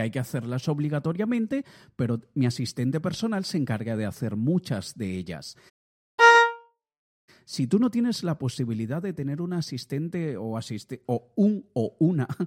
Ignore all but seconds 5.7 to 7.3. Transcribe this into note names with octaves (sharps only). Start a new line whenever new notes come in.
A#4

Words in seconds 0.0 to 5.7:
hay que hacerlas obligatoriamente, pero mi asistente personal se encarga de hacer muchas de ellas.